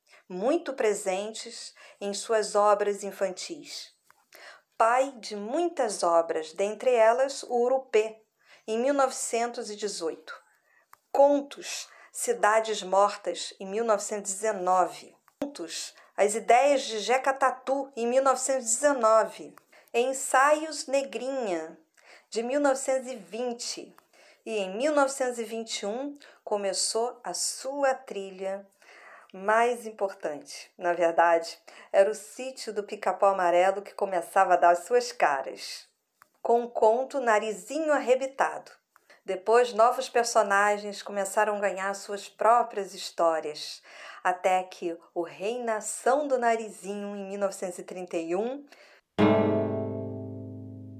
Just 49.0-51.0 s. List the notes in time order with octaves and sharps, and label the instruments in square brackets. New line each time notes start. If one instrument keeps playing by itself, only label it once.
[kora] G#2 C3 G3 A3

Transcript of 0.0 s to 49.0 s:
muito presentes em suas obras infantis. pai de muitas obras, dentre elas o Urupê, em 1918. Contos, Cidades Mortas, em 1919. Contos, As Ideias de Jeca Tatu, em 1919. Ensaios Negrinha, de 1920. E em 1921 começou a sua trilha mais importante. Na verdade, era o sítio do Pica-Pau Amarelo que começava a dar as suas caras, com o conto Narizinho Arrebitado. Depois, novos personagens começaram a ganhar suas próprias histórias, até que o Rei Nação do Narizinho, em 1931,